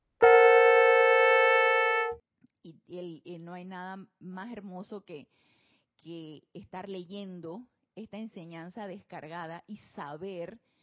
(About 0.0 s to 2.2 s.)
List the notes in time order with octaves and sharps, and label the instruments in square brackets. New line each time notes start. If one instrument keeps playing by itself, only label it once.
[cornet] A4 [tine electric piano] A#4 F#5 [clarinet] C5